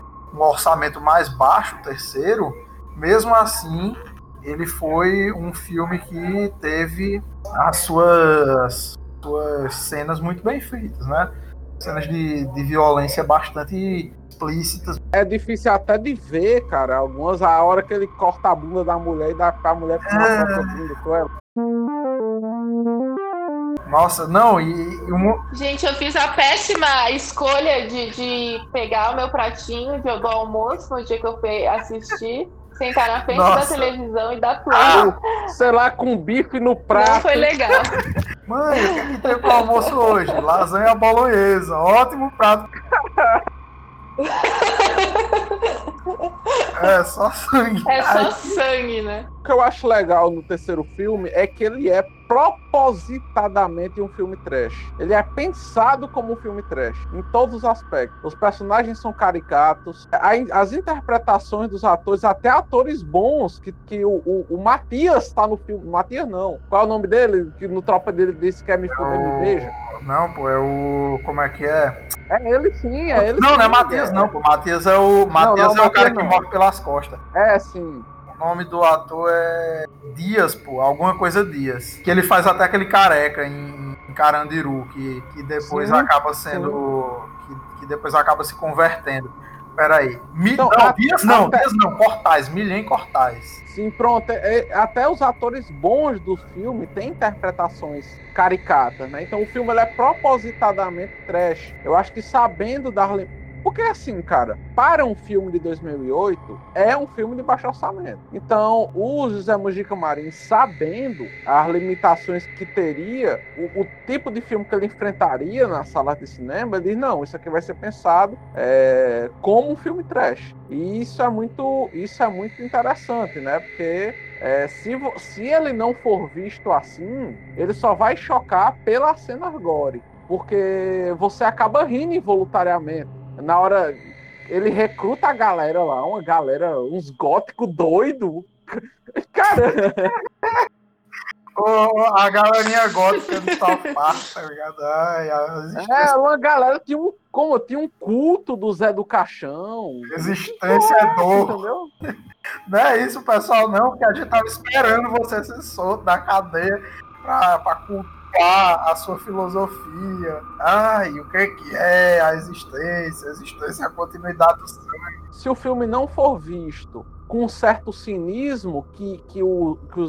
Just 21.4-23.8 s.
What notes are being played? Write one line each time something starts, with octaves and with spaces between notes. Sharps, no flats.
A#3
D4
C4
A3
A3
A#3
A#3
C4
G4
F4
D4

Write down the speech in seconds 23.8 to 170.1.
Nossa, não, e, e um, Gente, eu fiz a péssima escolha de, de pegar o meu pratinho de, do almoço no dia que eu fui assistir, sentar na frente Nossa. da televisão e dar play. Ah, Sei lá, com bife no Não prato. foi legal. Mãe, o que, é que tem pro almoço hoje? Lasanha bolonhesa. Ótimo prato. É só sangue. É só sangue, né? O que eu acho legal no terceiro filme é que ele é propositadamente um filme trash. Ele é pensado como um filme trash, em todos os aspectos. Os personagens são caricatos, as interpretações dos atores, até atores bons, que, que o, o, o Matias tá no filme. Matias não. Qual é o nome dele? Que no tropa dele disse que é me fuder, me beija. Não, pô, é o. Como é que é? É ele sim, é ele Não, sim, não é Matias, é. não, pô. Matias é o. Matias não, é o cara Matias que não. morre pelas costas. É, sim. O nome do ator é Dias, pô, alguma coisa Dias. Que ele faz até aquele careca em, em Carandiru, que, que depois Sim, acaba sendo. Que, que depois acaba se convertendo. Peraí. Mi, Então, não, a- Dias não, até- Dias não, Cortais, Milhem Cortais. Sim, pronto. É- é- até os atores bons do filme têm interpretações caricatas, né? Então o filme é propositadamente trash. Eu acho que sabendo dar. Porque assim, cara, para um filme de 2008, é um filme de baixo orçamento. Então, o José Mujica Marins, sabendo as limitações que teria, o, o tipo de filme que ele enfrentaria na sala de cinema, ele diz, não, isso aqui vai ser pensado é, como um filme trash. E isso é muito, isso é muito interessante, né? Porque é, se, se ele não for visto assim, ele só vai chocar pela cena gore. Porque você acaba rindo involuntariamente. Na hora. Ele recruta a galera lá, uma galera, uns góticos doidos. Cara, a galerinha gótica do South tá ligado? Ai, é uma galera tinha um. Como? Tinha um culto do Zé do Caixão. Existência é dor. Entendeu? Não é isso, pessoal, não, porque a gente tava esperando você ser solto da cadeia pra, pra culpar a sua filosofia. Ai, o que que é a existência? A existência é a continuidade do sangue. se o filme não for visto com um certo cinismo que, que, o, que o